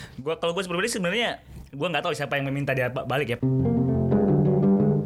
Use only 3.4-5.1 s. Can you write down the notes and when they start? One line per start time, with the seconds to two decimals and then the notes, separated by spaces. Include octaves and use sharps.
3.43 C3
3.59 F2
3.65 A#3
3.77 C3
3.89 A3
3.94 F2
4.11 G2 G#3
4.28 D3 F#3
4.45 G2 F#3
4.63 G2 G3
4.80 D3 G#3